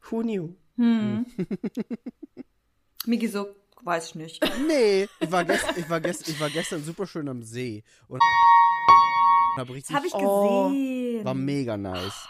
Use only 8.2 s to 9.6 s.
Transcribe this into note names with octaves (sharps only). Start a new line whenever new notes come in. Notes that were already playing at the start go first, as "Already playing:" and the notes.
Already playing: A#5 C#6
A#5 C#6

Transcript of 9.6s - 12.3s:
habe richtig. Das habe ich Oh. gesehen. war mega nice.